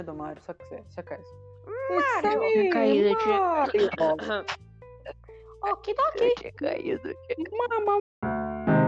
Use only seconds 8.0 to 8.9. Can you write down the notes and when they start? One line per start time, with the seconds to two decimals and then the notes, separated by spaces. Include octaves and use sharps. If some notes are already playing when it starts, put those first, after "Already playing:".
8.23 D2
8.67 C3 D#3 G#3